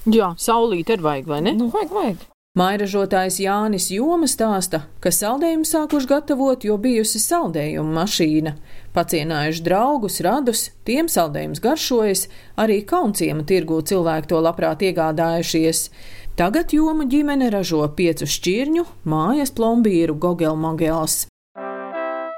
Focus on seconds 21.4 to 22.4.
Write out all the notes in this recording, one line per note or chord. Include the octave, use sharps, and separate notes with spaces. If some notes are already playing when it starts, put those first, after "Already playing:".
G3 C4 G4 E5
C4 E4 G4 E5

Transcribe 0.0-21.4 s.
Jā, saulīt ir vajag, vai ne? Nu, vajag, vajag. Mairažotājs Jānis Joma stāsta, ka saldējumu sākuši gatavot, jo bijusi saldējuma mašīna. Pacienājuši draugus, radus, tiem saldējums garšojas, arī kaunciema tirgū cilvēki to labprāt iegādājušies. Tagad Joma ģimene ražo piecu šķirņu, mājas plombīru, gogelmogels.